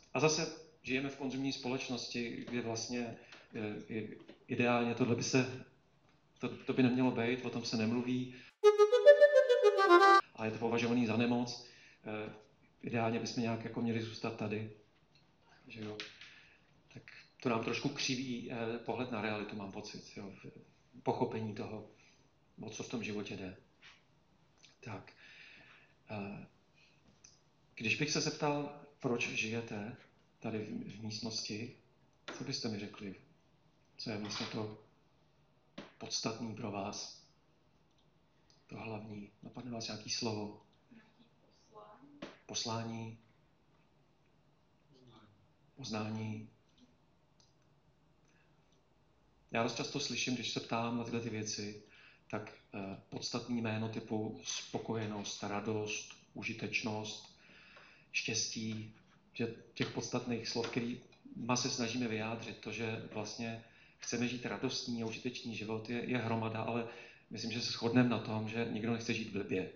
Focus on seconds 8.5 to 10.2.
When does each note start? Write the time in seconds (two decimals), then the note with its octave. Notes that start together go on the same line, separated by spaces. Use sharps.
8.64 G#4
8.78 G#4
8.92 B4
9.05 D5
9.20 D5
9.34 C5
9.48 B4
9.63 G#4
9.76 G4
9.88 F4
9.99 G4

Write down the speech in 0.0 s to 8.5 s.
A zase žijeme v konzumní společnosti, kde vlastně eh, ideálně tohle by se, to, to by nemělo být, o tom se nemluví